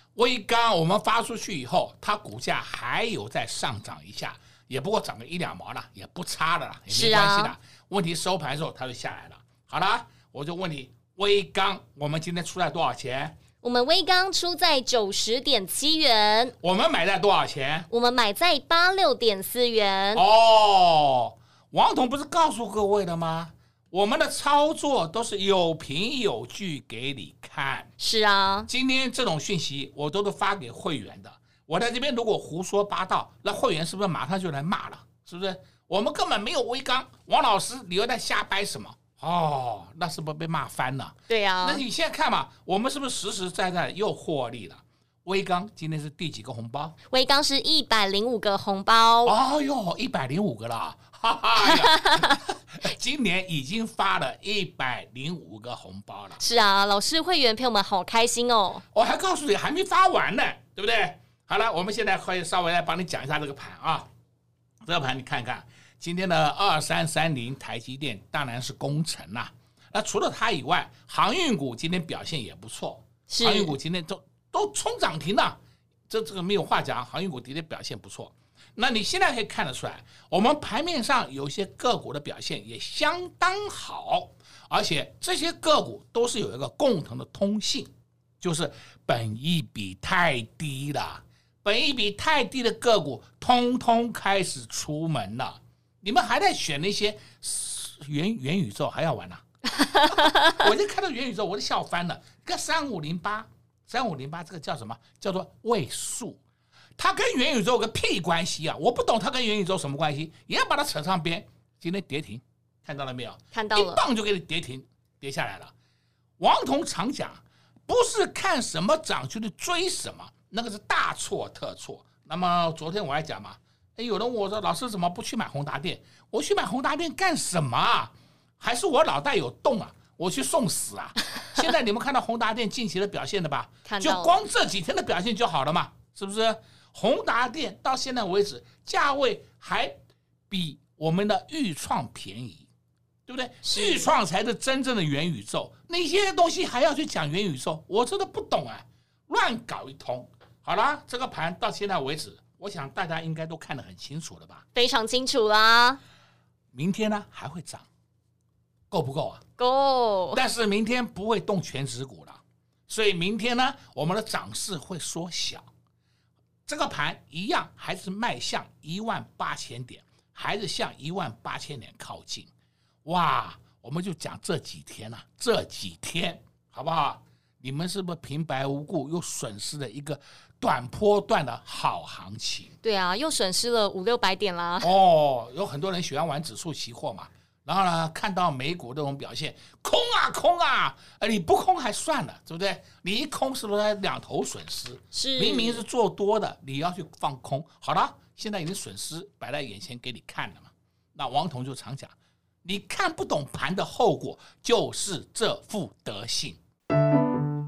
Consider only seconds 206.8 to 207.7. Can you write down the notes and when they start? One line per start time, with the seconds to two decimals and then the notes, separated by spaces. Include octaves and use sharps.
206.90 D3 E5
207.12 B3 D4
207.34 D3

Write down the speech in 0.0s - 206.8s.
威刚我们发出去以后，它股价还有再上涨一下。也不过涨个一两毛了，也不差的了，也没关系的。啊、问题收盘的时候它就下来了。好了，我就问你，威刚我们今天出在多少钱？我们威刚出在九十点七元。我们买在多少钱？我们买在八六点四元。哦，王总不是告诉各位了吗？我们的操作都是有凭有据给你看。是啊，今天这种讯息我都是发给会员的。我在这边如果胡说八道，那会员是不是马上就来骂了？是不是？我们根本没有威刚，王老师，你又在瞎掰什么？哦，那是不是被骂翻了？对呀、啊。那你现在看嘛，我们是不是实实在在又获利了？威刚今天是第几个红包？威刚是一百零五个红包。哦哟，一百零五个了，哈哈。今年已经发了一百零五个红包了。是啊，老师会员朋友们好开心哦。我还告诉你，还没发完呢，对不对？好了，我们现在可以稍微来帮你讲一下这个盘啊。这个盘你看看，今天的二三三零台积电当然是功臣呐。那除了它以外，航运股今天表现也不错，航运股今天都都冲涨停了，这这个没有话讲，航运股的确表现不错。那你现在可以看得出来，我们盘面上有些个股的表现也相当好，而且这些个股都是有一个共同的通性，就是本益比太低了。本益比太低的个股，通通开始出门了。你们还在选那些元元宇宙，还要玩呢、啊？我就看到元宇宙，我都笑翻了。个三五零八，三五零八，这个叫什么？叫做位数。它跟元宇宙有个屁关系啊！我不懂它跟元宇宙什么关系，也要把它扯上边。今天跌停，看到了没有？看到了，一棒就给你跌停，跌下来了。王彤常讲，不是看什么涨就去追什么。那个是大错特错。那么昨天我还讲嘛，哎，有人问我说，老师怎么不去买宏达电？我去买宏达电干什么啊？还是我脑袋有洞啊？我去送死啊！现在你们看到宏达电近期的表现了吧？就光这几天的表现就好了嘛？是不是？宏达电到现在为止价位还比我们的预创便宜，对不对？预创才是真正的元宇宙，那些东西还要去讲元宇宙，我真的不懂啊！乱搞一通。好啦，这个盘到现在为止，我想大家应该都看得很清楚了吧？非常清楚啦。明天呢还会涨，够不够啊？够。但是明天不会动全指股了，所以明天呢，我们的涨势会缩小。这个盘一样还是迈向一万八千点，还是向一万八千点靠近。哇，我们就讲这几天了，这几天好不好？你们是不是平白无故又损失了一个短波段的好行情？对啊，又损失了五六百点啦。哦，有很多人喜欢玩指数期货嘛，然后呢，看到美股这种表现，空啊空啊，呃，你不空还算了，对不对？你一空是不是两头损失？是，明明是做多的，你要去放空。好了，现在已经损失摆在眼前给你看了嘛。那王彤就常讲，你看不懂盘的后果就是这副德性。